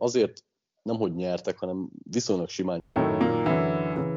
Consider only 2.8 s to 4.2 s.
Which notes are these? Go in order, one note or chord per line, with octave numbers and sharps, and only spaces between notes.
F#2 A2 D#3 A3
A#2 A#3
F#2 D3 E3 E4
C#3 E3